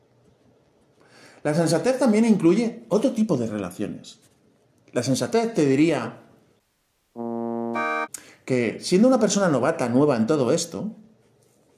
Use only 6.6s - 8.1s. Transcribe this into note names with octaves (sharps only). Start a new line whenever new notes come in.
A#2
A#3 D#4 G5